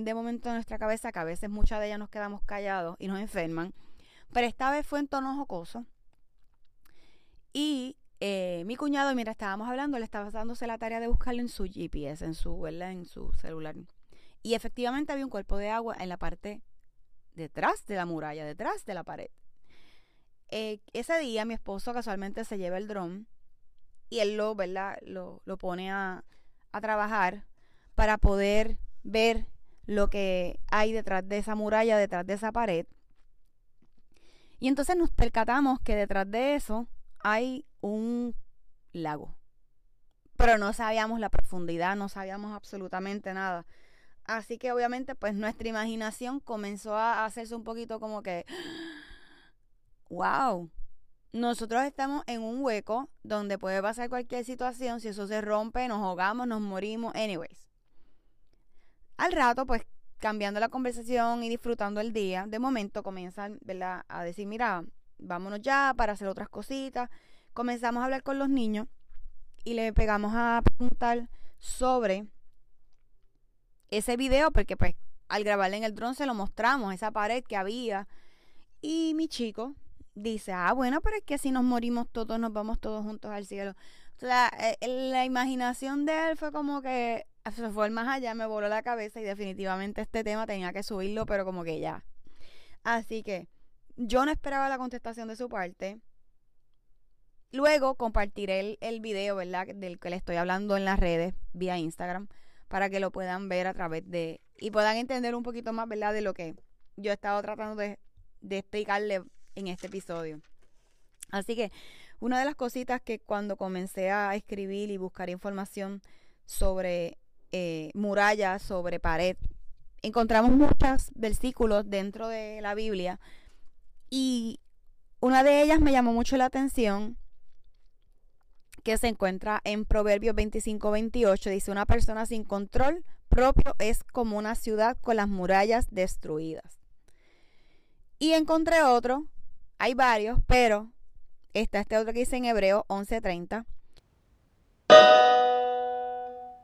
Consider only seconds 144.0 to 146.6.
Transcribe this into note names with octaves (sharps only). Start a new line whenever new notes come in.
B3 D#5